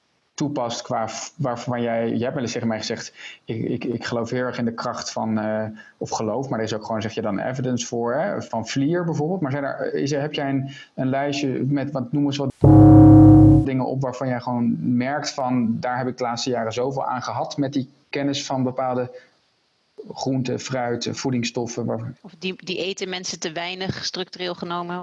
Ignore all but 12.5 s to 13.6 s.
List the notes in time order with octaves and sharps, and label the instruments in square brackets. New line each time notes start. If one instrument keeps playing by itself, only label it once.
[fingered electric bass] A1 C#3 [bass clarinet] G#2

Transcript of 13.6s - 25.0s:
dingen op waarvan jij gewoon merkt van, daar heb ik de laatste jaren zoveel aan gehad met die kennis van bepaalde groenten, fruit, voedingsstoffen. Of die, die eten mensen te weinig structureel genomen?